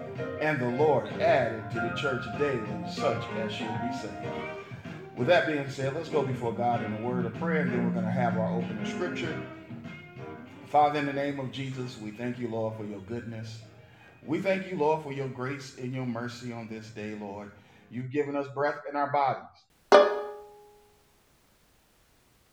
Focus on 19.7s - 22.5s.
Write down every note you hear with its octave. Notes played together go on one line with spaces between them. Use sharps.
G#4 D5